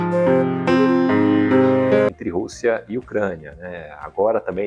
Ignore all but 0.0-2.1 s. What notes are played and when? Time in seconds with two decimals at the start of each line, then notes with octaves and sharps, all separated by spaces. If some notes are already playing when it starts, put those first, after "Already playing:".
Already playing: G#2 F3
0.12 C5
0.26 C3
0.67 C4 F4
0.78 G#4
0.88 F4
1.09 G#2 D#4
1.50 C3 C5
1.92 G#3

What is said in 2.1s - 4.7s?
entre Rússia e Ucrânia. Né? Agora também